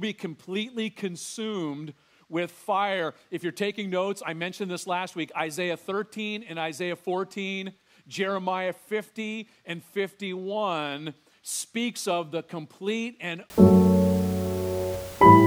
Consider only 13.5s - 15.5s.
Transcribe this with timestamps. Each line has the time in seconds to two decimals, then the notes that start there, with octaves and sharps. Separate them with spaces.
13.58 F#2 F#3 A3
15.21 A2 E3 G3 B5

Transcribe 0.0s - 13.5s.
be completely consumed with fire. If you're taking notes, I mentioned this last week Isaiah 13 and Isaiah 14 Jeremiah 50 and 51 speaks of the complete and